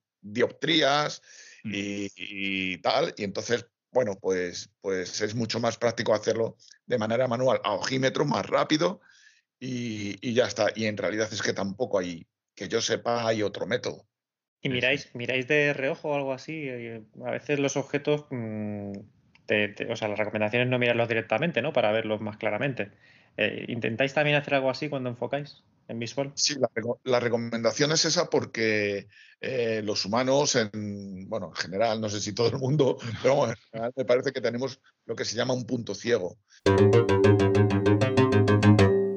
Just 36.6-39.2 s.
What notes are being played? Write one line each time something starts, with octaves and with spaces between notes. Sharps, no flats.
G2
G#2
A#2
G2
G#2
G2
G#2
G2
G#2
C3
C3
G#2
G#2
G#2
G2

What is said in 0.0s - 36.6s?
dioptrías mm. y, tal. Y entonces, bueno, pues, pues es mucho más práctico hacerlo de manera manual, a ojímetro, más rápido y, ya está. Y en realidad es que tampoco hay, que yo sepa, hay otro método. Y miráis, miráis de reojo o algo así. A veces los objetos, mm, o sea, las recomendaciones no mirarlos directamente, ¿no? Para verlos más claramente. Eh, ¿Intentáis también hacer algo así cuando enfocáis en visual? Sí, la, recomendación es esa porque eh, los humanos, en, bueno, en general, no sé si todo el mundo, pero en general me parece que tenemos lo que se llama un punto ciego.